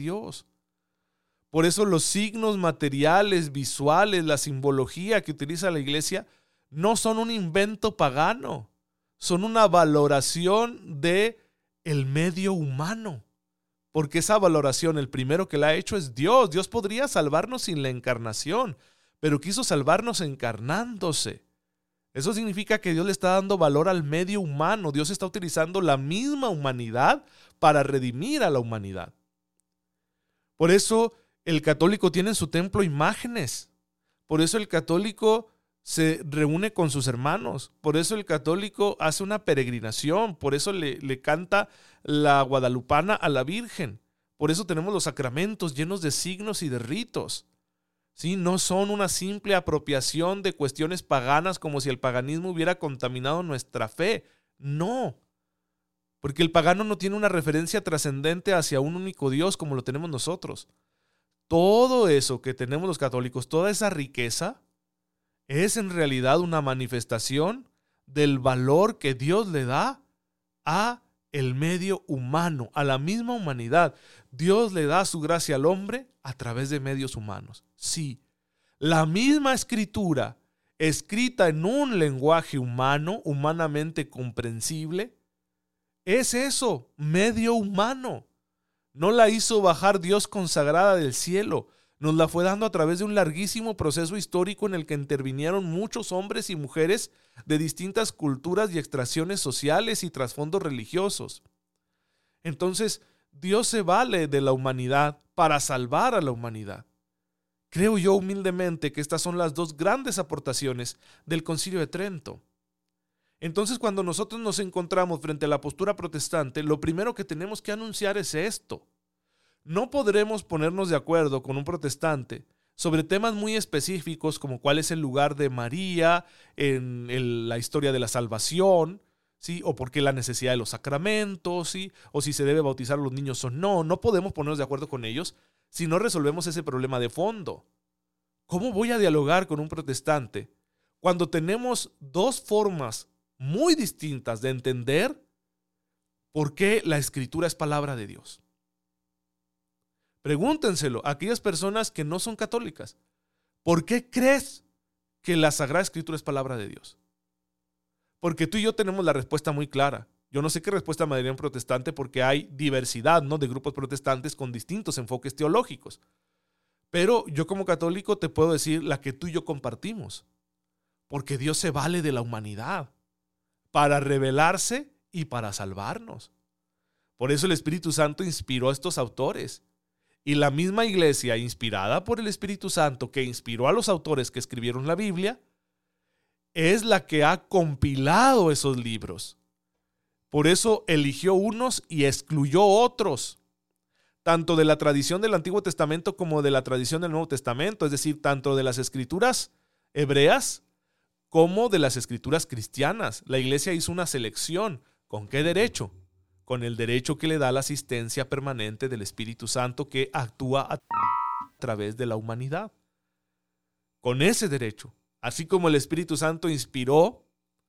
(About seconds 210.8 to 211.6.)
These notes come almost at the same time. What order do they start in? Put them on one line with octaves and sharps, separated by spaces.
A#5 E6 D#6 C#6 B5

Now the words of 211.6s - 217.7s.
través de la humanidad. Con ese derecho, así como el Espíritu Santo inspiró,